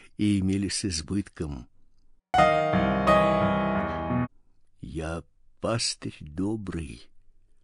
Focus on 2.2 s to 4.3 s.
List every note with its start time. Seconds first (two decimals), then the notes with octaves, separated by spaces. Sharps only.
2.34 F#5
2.38 D#3 D#5 F5
2.73 C2
3.07 E3 C#5 D#5
3.41 C2
3.75 E2
4.10 B2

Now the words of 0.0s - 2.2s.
и имели с избытком.